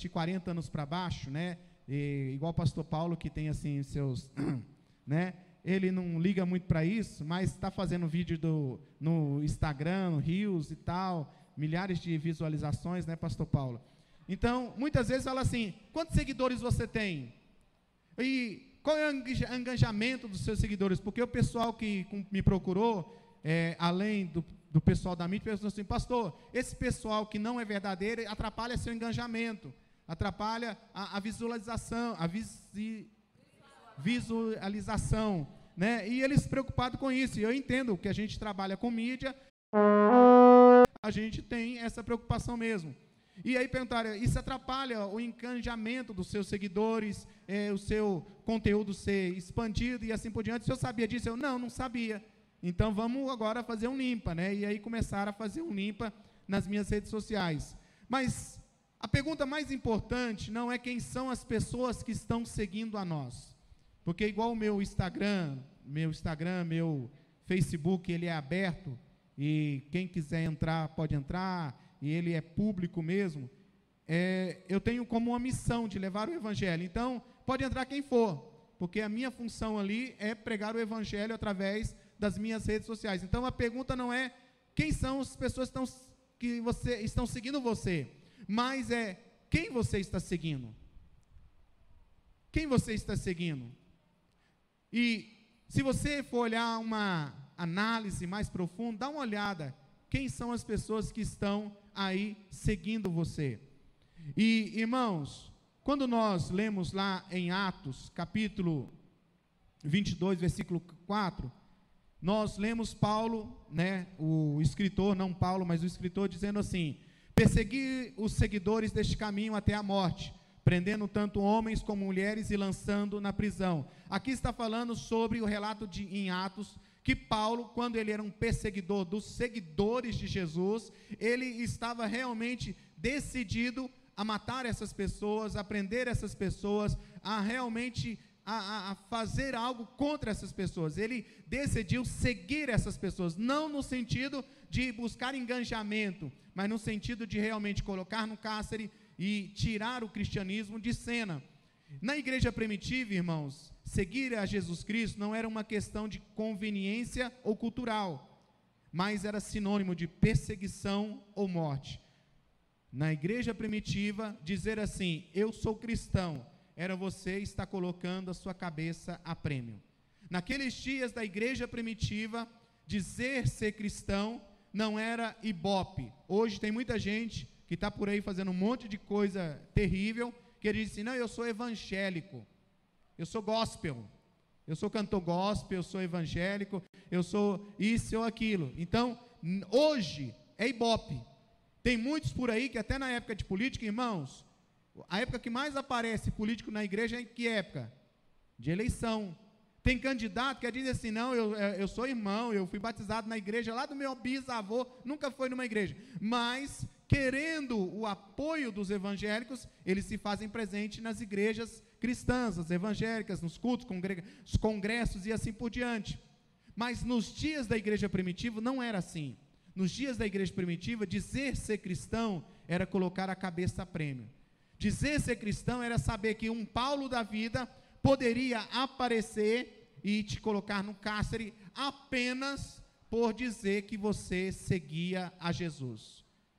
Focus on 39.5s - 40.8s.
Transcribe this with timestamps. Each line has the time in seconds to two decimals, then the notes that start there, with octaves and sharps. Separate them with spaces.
39.74 G#3
40.10 B3